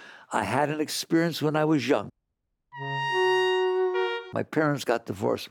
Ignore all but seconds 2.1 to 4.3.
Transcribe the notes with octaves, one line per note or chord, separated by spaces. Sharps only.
C#3 A#5
F#4
A#4